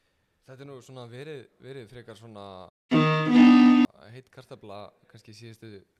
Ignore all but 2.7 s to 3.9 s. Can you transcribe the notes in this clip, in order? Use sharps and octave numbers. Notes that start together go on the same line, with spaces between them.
D#3
B3 D4 D#4